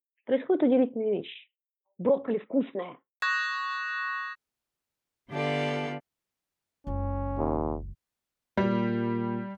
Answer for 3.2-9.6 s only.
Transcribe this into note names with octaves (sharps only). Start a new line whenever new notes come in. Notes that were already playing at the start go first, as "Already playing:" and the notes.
C#6 D#6 F#6 G#6 A#6 E7
D3 B3 F4 G4 A4 D5
F#1 C#2 C#4
D#2
A#2 G3